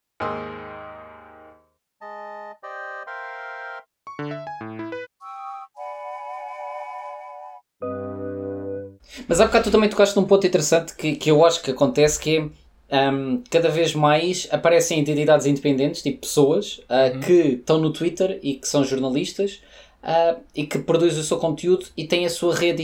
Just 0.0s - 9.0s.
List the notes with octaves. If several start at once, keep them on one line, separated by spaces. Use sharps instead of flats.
D#2 G#2 A#3 G#4 C6 E6
G#3 D#5 A5
G4 C5 D5 D#5 G5
A#4 C5 E5 F5 G5 C6
C#6
D3
E5
G#5
A2
E4
B4
G5 C#6 D#6 E6
D5 F#5 G#5 B5
G2 C4 B4 D#5 D#6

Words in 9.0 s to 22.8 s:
Mas há bocado tu também tocaste num ponto interessante que, que eu acho que acontece que é hum, cada vez mais aparecem entidades independentes, tipo pessoas, ah, que estão no Twitter e que são jornalistas ah, e que produzem o seu conteúdo e têm a sua rede.